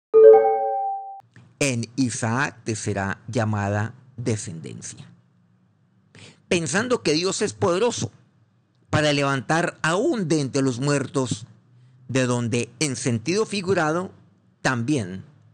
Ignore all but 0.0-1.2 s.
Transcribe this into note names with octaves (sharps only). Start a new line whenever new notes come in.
A4
C#5
G5